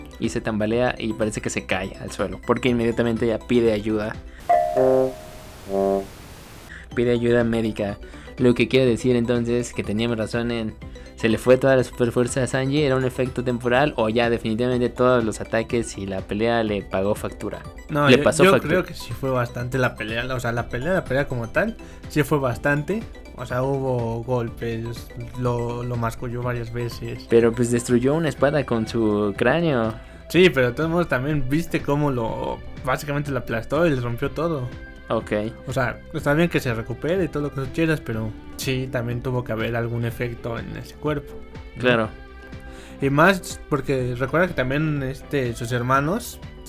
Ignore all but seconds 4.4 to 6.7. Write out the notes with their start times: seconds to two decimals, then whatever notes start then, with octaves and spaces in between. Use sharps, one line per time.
4.49 F5
4.53 D#5
4.76 C3 D#5
5.69 G2